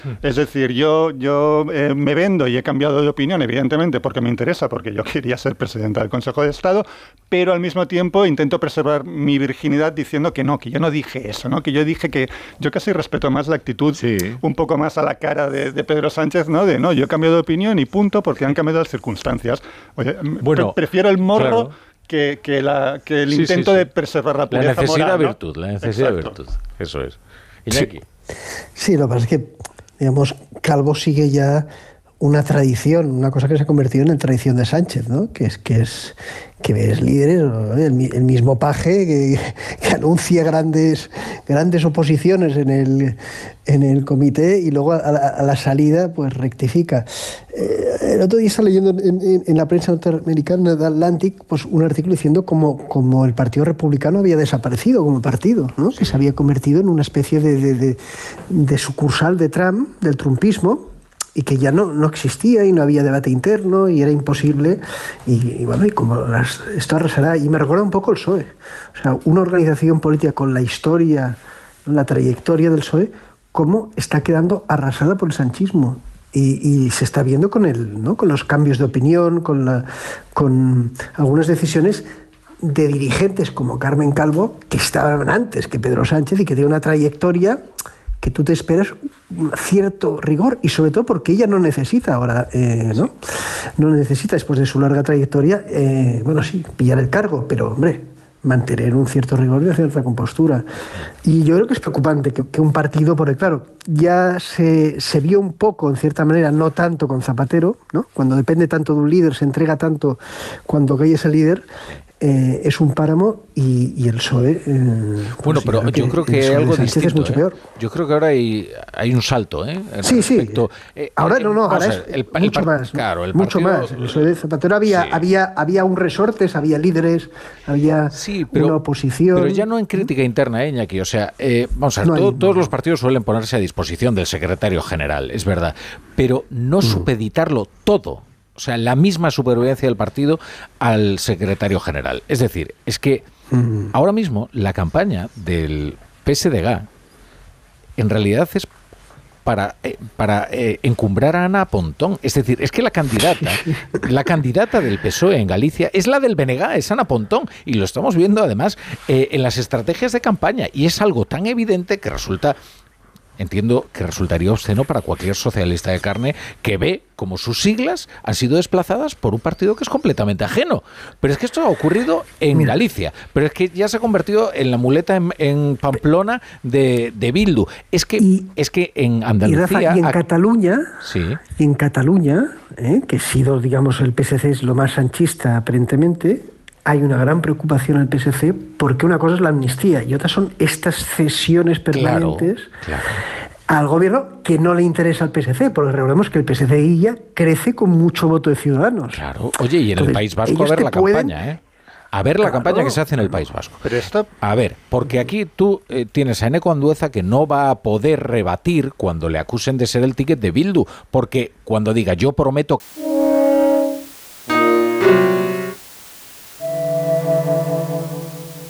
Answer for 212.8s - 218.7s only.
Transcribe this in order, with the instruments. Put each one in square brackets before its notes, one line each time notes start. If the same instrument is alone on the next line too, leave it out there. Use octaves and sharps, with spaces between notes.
[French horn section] C#4 D#4
[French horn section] A#2 [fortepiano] D#4
[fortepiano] C3 F#3 G3
[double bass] D3 E3 [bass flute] E5